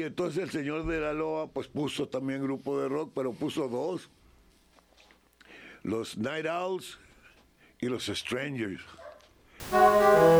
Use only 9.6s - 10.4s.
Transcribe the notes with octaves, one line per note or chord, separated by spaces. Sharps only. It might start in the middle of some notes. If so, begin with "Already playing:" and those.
G#3 F#4
G#3
G4
E3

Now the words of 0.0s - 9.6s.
entonces el señor de la Loa pues puso también grupo de rock, pero puso dos. Los Night Owls y los Strangers.